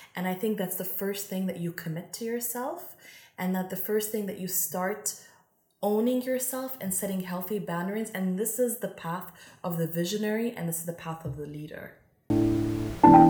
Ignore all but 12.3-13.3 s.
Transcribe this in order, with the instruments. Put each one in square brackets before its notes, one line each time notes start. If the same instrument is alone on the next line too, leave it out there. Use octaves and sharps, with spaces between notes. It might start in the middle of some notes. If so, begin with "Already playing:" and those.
Already playing: [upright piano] A2 A3 D4
E3 B3 D4 A5
G5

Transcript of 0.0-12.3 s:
And I think that's the first thing that you commit to yourself, and that the first thing that you start owning yourself and setting healthy boundaries. And this is the path of the visionary, and this is the path of the leader.